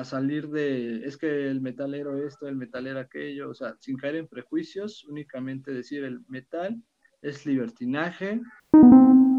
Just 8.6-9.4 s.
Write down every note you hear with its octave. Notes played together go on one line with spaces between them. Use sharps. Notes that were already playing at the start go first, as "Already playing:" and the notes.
D#4
B3
C4